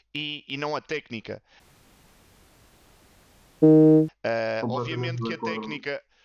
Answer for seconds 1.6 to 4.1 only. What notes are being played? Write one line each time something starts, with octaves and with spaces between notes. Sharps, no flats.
D#3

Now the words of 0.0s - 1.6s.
e, e não a técnica.